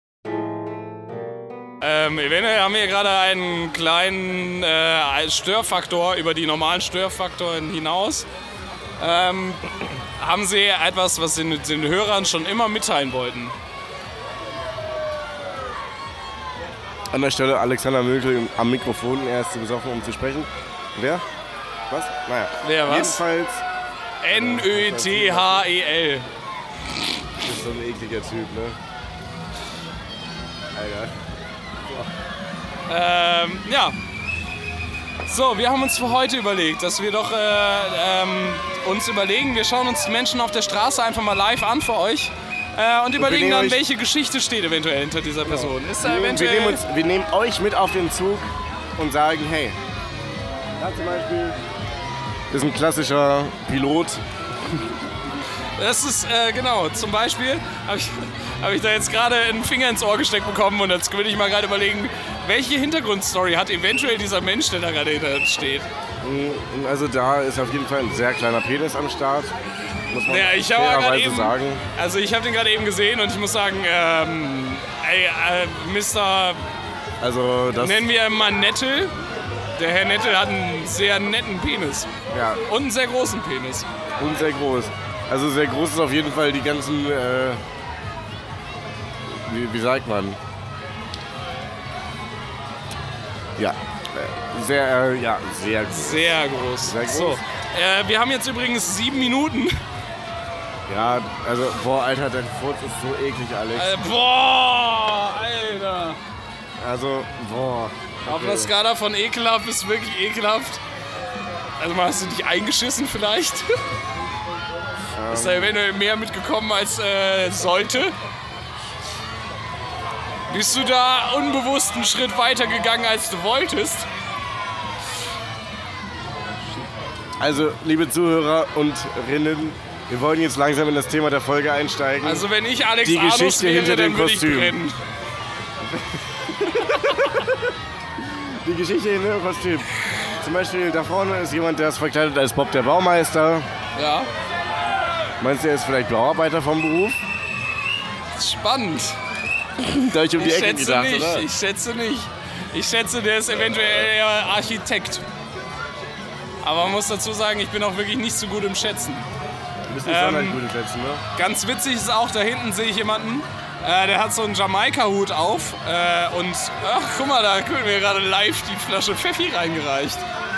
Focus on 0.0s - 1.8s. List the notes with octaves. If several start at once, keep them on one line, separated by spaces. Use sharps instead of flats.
A2 F3 G#3 A3
A3
B2 G3 A#3
B3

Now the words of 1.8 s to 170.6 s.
Ähm, eventuell haben wir gerade einen kleinen äh, Störfaktor über die normalen Störfaktoren hinaus. Ähm, haben Sie etwas, was Sie den Hörern schon immer mitteilen wollten? An der Stelle Alexander Mökel am Mikrofon, er ist zu besoffen, um zu sprechen. Wer? Was? Naja. Wer was? Jedenfalls N-Ö-T-H-E-L. ist so ein ekliger Typ, ne? Alter. Ähm, ja. So, wir haben uns für heute überlegt, dass wir doch äh, ähm, uns überlegen, wir schauen uns die Menschen auf der Straße einfach mal live an für euch äh, und überlegen nehmen dann, welche Geschichte steht eventuell hinter dieser Person. Ist da Wir, wir, eventuell... nehmen uns, wir nehmen euch mit auf den Zug und sagen, hey, da zum Beispiel ist ein klassischer Pilot. Das ist, äh, genau, zum Beispiel habe ich, hab ich da jetzt gerade einen Finger ins Ohr gesteckt bekommen und jetzt will ich mal gerade überlegen, welche Hintergrundstory hat eventuell dieser Mensch, der da gerade hinter uns steht. Also da ist auf jeden Fall ein sehr kleiner Penis am Start. Muss man Ja, ich eben, sagen. also ich habe den gerade eben gesehen und ich muss sagen, ähm, ey, äh, Mr. Also das, Nennen wir mal Nettel. Der Herr Nettel hat einen sehr netten Penis ja, und einen sehr großen Penis. und sehr groß. Also sehr groß ist auf jeden Fall die ganzen, äh, wie, wie sagt man? Ja, äh, sehr, äh, ja, sehr groß. Sehr groß. Sehr groß. So, äh, wir haben jetzt übrigens sieben Minuten. Ja, also, boah, Alter, dein Furz ist so eklig, Alex. Äh, boah, Alter. Also, boah. Auf einer Skala von ekelhaft bis wirklich ekelhaft. Also mal, hast du dich eingeschissen vielleicht? Ist da eventuell mehr mitgekommen als äh, sollte? Bist du da unbewusst einen Schritt weiter gegangen, als du wolltest? Also, liebe Zuhörer und Rinnen, wir wollen jetzt langsam in das Thema der Folge einsteigen. Also wenn ich Alex Die Arnus Geschichte wäre, hinter dann dem würde ich Kostüm. brennen. Die Geschichte in dem Kostüm. Zum Beispiel da vorne ist jemand, der ist verkleidet als Bob der Baumeister. Ja, Meinst du, er ist vielleicht Bauarbeiter vom Beruf? spannend. Da ich um die Ich Ecke schätze gedacht, nicht, oder? ich schätze nicht. Ich schätze, der ist eventuell eher Architekt. Aber man muss dazu sagen, ich bin auch wirklich nicht so gut im Schätzen. Du bist nicht Ähm, gut im Schätzen, ne? Ganz witzig ist auch, da hinten sehe ich jemanden, äh, der hat so einen Jamaika-Hut auf äh, und ach, guck mal, da wird mir gerade live die Flasche Pfeffi reingereicht.